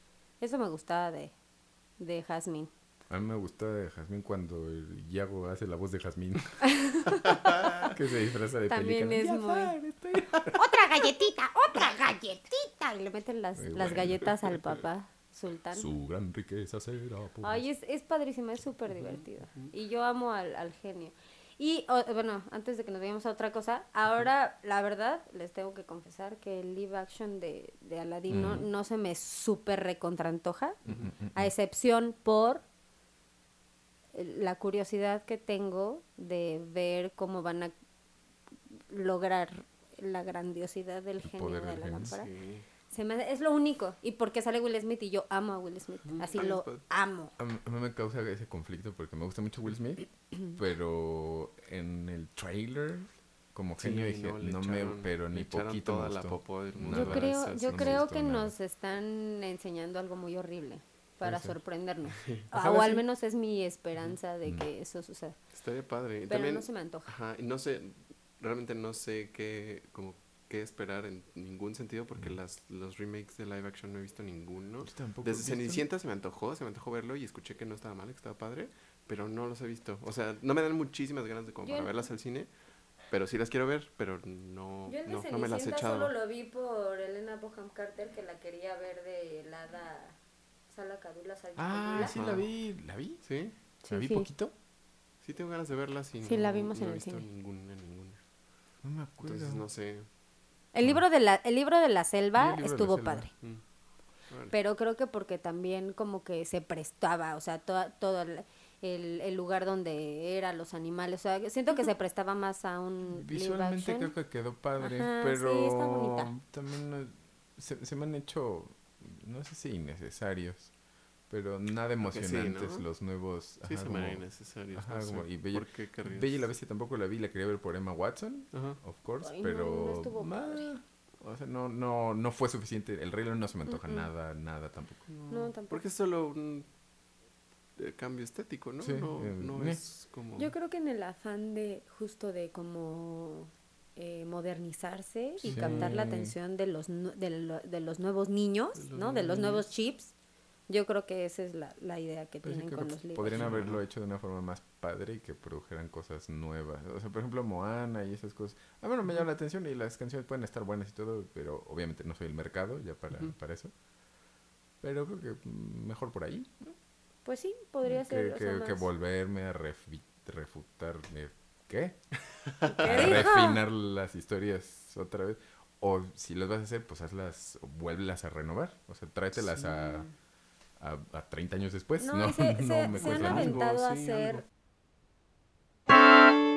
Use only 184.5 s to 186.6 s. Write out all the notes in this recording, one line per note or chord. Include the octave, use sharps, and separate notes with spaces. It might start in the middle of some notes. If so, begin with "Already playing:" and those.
C4 D4 A4 C#5 E5 F6